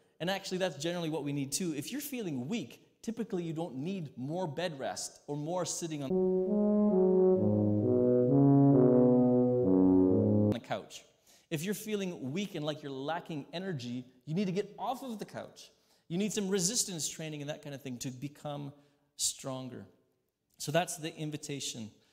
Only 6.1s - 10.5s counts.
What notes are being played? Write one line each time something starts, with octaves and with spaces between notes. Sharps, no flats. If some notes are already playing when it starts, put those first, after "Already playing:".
Already playing: F#3
G#3
F#3
G#2
B2
C#3
B2
F#2
G#2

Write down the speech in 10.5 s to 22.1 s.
the couch. If you're feeling weak and like you're lacking energy, you need to get off of the couch. You need some resistance training and that kind of thing to become stronger. So that's the invitation